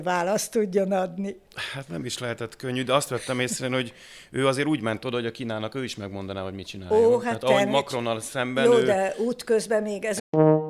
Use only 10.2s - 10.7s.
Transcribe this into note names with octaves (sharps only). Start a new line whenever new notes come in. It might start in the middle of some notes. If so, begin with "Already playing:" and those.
D#3